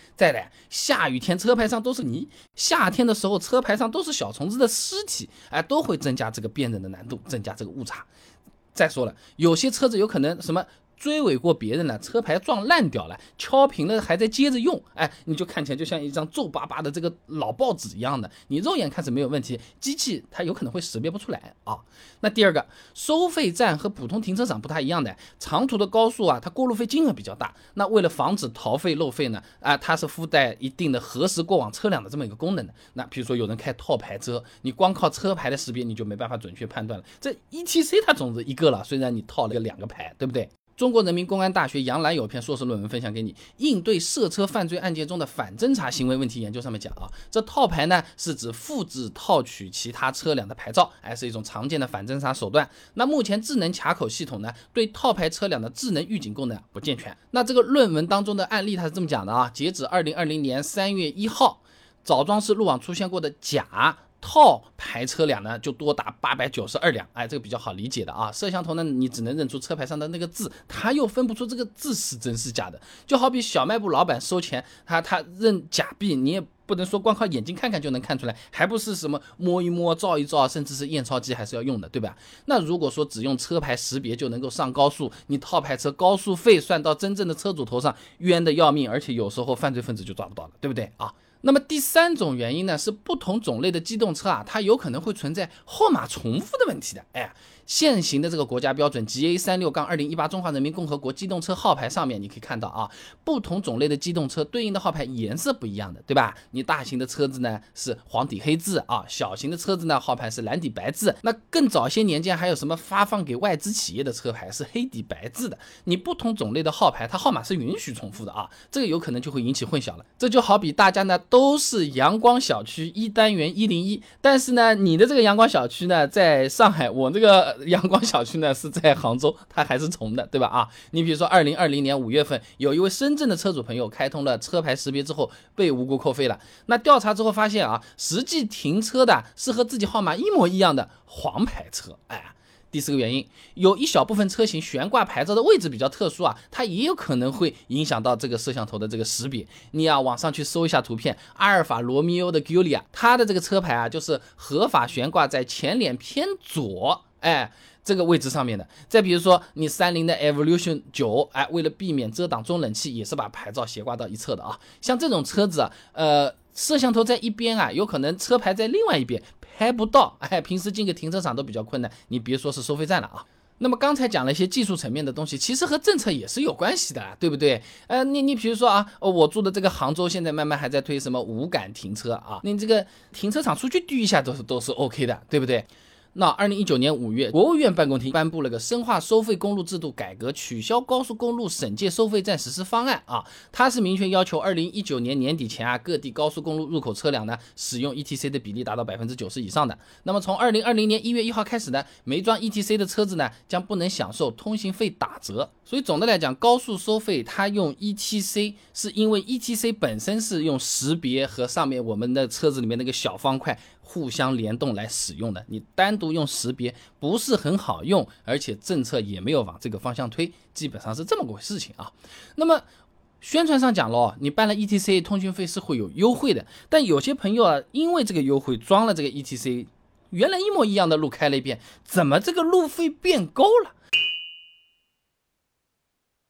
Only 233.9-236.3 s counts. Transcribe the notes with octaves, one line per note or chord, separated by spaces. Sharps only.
D#7 F7 F#7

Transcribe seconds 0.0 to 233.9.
再来，下雨天车牌上都是泥，夏天的时候车牌上都是小虫子的尸体，哎，都会增加这个辨认的难度，增加这个误差。再说了，有些车子有可能什么？追尾过别人了，车牌撞烂掉了，敲平了还在接着用，哎，你就看起来就像一张皱巴巴的这个老报纸一样的，你肉眼看是没有问题，机器它有可能会识别不出来啊。那第二个，收费站和普通停车场不太一样的，长途的高速啊，它过路费金额比较大，那为了防止逃费漏费呢，啊，它是附带一定的核实过往车辆的这么一个功能的。那比如说有人开套牌车，你光靠车牌的识别你就没办法准确判断了。这 ETC 它总是一个了，虽然你套了个两个牌，对不对？中国人民公安大学杨澜有篇硕士论文分享给你，应对涉车犯罪案件中的反侦查行为问题研究。上面讲啊，这套牌呢是指复制套取其他车辆的牌照，哎，是一种常见的反侦查手段。那目前智能卡口系统呢，对套牌车辆的智能预警功能不健全。那这个论文当中的案例它是这么讲的啊，截止二零二零年三月一号，枣庄市路网出现过的假。套牌车辆呢就多达八百九十二辆，哎，这个比较好理解的啊。摄像头呢，你只能认出车牌上的那个字，他又分不出这个字是真是假的。就好比小卖部老板收钱，他他认假币，你也不能说光靠眼睛看看就能看出来，还不是什么摸一摸、照一照，甚至是验钞机还是要用的，对吧？那如果说只用车牌识别就能够上高速，你套牌车高速费算到真正的车主头上，冤的要命，而且有时候犯罪分子就抓不到了，对不对啊？那么第三种原因呢，是不同种类的机动车啊，它有可能会存在号码重复的问题的。哎，现行的这个国家标准 GA 三六杠二零一八中华人民共和国机动车号牌上面，你可以看到啊，不同种类的机动车对应的号牌颜色不一样的，对吧？你大型的车子呢是黄底黑字啊，小型的车子呢号牌是蓝底白字。那更早些年间还有什么发放给外资企业的车牌是黑底白字的？你不同种类的号牌，它号码是允许重复的啊，这个有可能就会引起混淆了。这就好比大家呢。都是阳光小区一单元一零一，但是呢，你的这个阳光小区呢在上海，我这个阳光小区呢是在杭州，它还是重的，对吧？啊，你比如说二零二零年五月份，有一位深圳的车主朋友开通了车牌识别之后被无辜扣费了，那调查之后发现啊，实际停车的是和自己号码一模一样的黄牌车，哎。第四个原因，有一小部分车型悬挂牌照的位置比较特殊啊，它也有可能会影响到这个摄像头的这个识别。你啊，网上去搜一下图片，阿尔法罗密欧的 Giulia，它的这个车牌啊，就是合法悬挂在前脸偏左，哎，这个位置上面的。再比如说，你三菱的 Evolution 九，哎，为了避免遮挡中冷器，也是把牌照斜挂到一侧的啊。像这种车子啊，呃。摄像头在一边啊，有可能车牌在另外一边拍不到， 哎，平时进个停车场都比较困难，你别说是收费站了啊。那么刚才讲了一些技术层面的东西，其实和政策也是有关系的，对不对？呃，你你比如说啊，我住的这个杭州现在慢慢还在推什么无感停车啊，你这个停车场出去滴一下都是都是 OK 的，对不对？那二零一九年五月，国务院办公厅颁布了个深化收费公路制度改革、取消高速公路省界收费站实施方案啊，它是明确要求二零一九年年底前啊，各地高速公路入口车辆呢使用 ETC 的比例达到百分之九十以上的。那么从二零二零年一月一号开始呢，没装 ETC 的车子呢将不能享受通行费打折。所以总的来讲，高速收费它用 ETC 是因为 ETC 本身是用识别和上面我们的车子里面那个小方块互相联动来使用的，你单独。用识别不是很好用，而且政策也没有往这个方向推，基本上是这么个事情啊。那么 宣传上讲了，你办了 ETC 通讯费是会有优惠的，但有些朋友啊，因为这个优惠装了这个 ETC，原来一模一样的路开了一遍，怎么这个路费变高了？